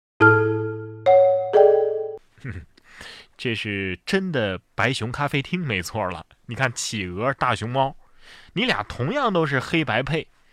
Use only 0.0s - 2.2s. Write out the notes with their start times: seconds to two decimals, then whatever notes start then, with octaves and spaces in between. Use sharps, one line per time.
0.20 A2 E4 A4 A5 F6
1.06 C#5 F#5
1.53 G#4 A4 D5 D#5 G5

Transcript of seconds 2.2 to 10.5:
哼哼。这是真的白熊咖啡厅，没错了。你看，企鹅、大熊猫，你俩同样都是黑白配，